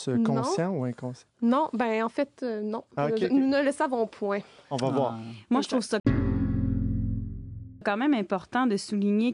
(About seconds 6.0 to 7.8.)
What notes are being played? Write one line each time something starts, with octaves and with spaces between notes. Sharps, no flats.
F1 A2 C3 C#4